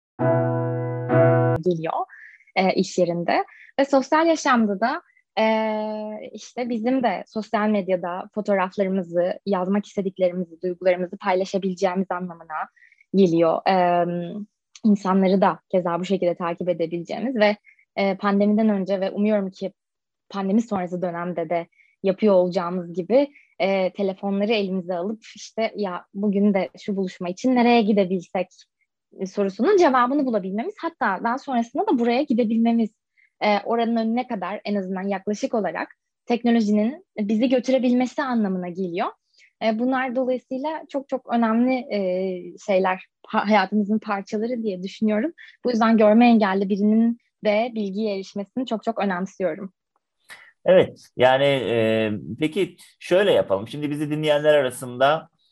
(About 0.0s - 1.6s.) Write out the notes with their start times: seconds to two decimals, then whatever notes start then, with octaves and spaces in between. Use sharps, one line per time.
0.19 B2 B3 E4
1.09 B2 B3 E4